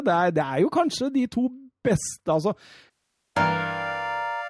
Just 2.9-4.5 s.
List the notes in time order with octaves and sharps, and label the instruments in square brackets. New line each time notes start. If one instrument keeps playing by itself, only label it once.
[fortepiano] G2 E3 [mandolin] A#4 [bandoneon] D5 F5